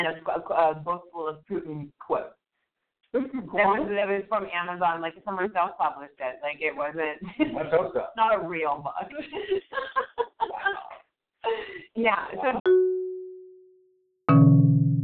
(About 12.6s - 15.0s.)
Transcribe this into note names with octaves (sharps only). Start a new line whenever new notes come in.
F#4
B2 D3 E3 C#4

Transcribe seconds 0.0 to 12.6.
a, a, a book full of Putin quotes. That was, that was from Amazon, like someone self-published it. Like it wasn't. What's those not a real book. yeah. So,